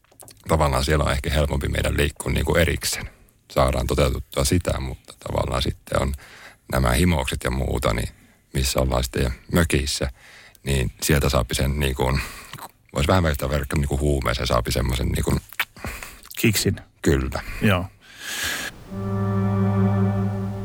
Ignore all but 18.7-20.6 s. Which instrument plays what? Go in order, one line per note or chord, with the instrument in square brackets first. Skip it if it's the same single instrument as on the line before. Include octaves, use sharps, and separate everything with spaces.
[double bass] G#2 G3